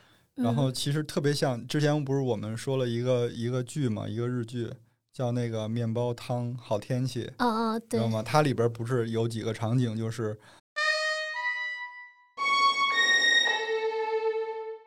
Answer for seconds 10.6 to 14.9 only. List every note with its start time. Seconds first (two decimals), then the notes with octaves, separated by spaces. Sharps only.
10.77 D#5
11.35 B5
12.40 C#6
12.93 A#6
13.50 A4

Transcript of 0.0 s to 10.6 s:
然后嗯其实特别像之前不是我们说了一个一个剧嘛，一个日剧叫那个面包汤好天气，哦哦，对。知道，吗？它里边不是有几个场景，就是